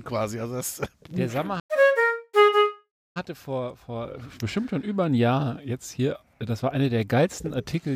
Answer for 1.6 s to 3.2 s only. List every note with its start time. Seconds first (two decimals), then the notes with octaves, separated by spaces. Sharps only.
1.71 D#5
1.77 C#5
1.96 A#4
2.34 G#4
2.53 G#4